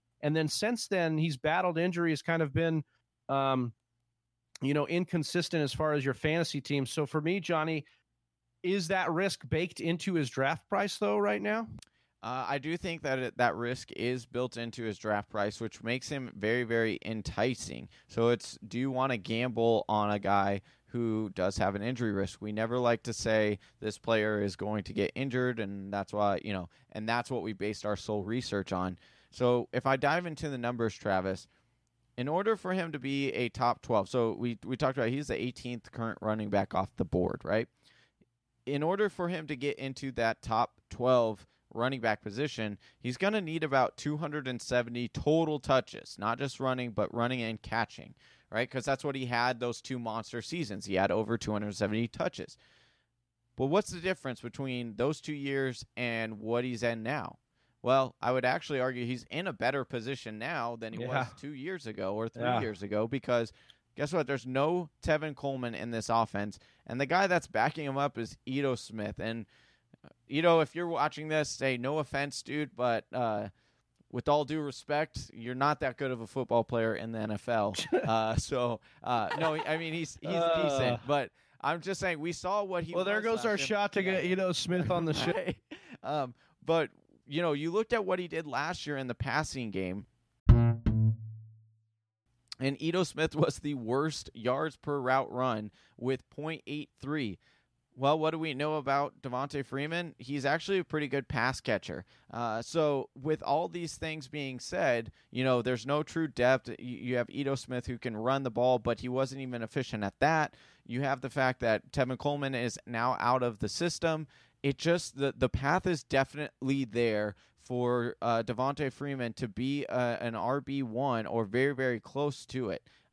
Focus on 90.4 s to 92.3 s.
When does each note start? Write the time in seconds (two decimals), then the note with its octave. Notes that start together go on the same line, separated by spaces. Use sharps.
90.49 A#2
90.86 A2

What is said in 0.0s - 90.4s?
and then since then he's battled injury. Has kind of been, um, you know, inconsistent as far as your fantasy team. So for me, Johnny, is that risk baked into his draft price though right now? Uh, I do think that it, that risk is built into his draft price, which makes him very, very enticing. So it's do you want to gamble on a guy who does have an injury risk? We never like to say this player is going to get injured, and that's why you know, and that's what we based our sole research on. So if I dive into the numbers, Travis, in order for him to be a top twelve, so we we talked about he's the 18th current running back off the board, right? in order for him to get into that top 12 running back position, he's going to need about 270 total touches, not just running, but running and catching, right? Because that's what he had those two monster seasons. He had over 270 touches. But what's the difference between those two years and what he's in now? Well, I would actually argue he's in a better position now than he Yeah. was two years ago or three Yeah. years ago because guess what? There's no Tevin Coleman in this offense, and the guy that's backing him up is Ito Smith. And uh, Ito, if you're watching this, say no offense, dude, but uh, with all due respect, you're not that good of a football player in the NFL. uh, so uh, no, I mean he's he's Uh. decent, but I'm just saying we saw what he. Well, there goes our shot to get you know Smith on the show. Um, but you know, you looked at what he did last year in the passing game,